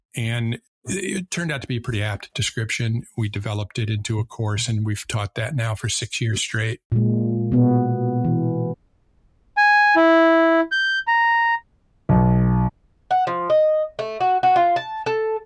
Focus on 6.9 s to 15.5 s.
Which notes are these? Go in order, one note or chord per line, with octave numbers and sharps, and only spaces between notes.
A#2 G#3
B2 B3
E3
G#5
E4
G6
A#5
B1
F#5
F3
D#5
A3
F#4
F#4
F4
A5
A4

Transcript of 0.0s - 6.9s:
And it turned out to be a pretty apt description. We developed it into a course and we've taught that now for six years straight